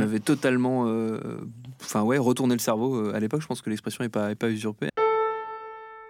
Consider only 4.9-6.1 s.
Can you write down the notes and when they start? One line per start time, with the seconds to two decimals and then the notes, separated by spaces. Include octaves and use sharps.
4.97 A4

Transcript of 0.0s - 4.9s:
m'avait totalement, euh, enfin ouais, retourné le cerveau à l'époque. Je pense que l'expression n'est pas, est pas usurpée.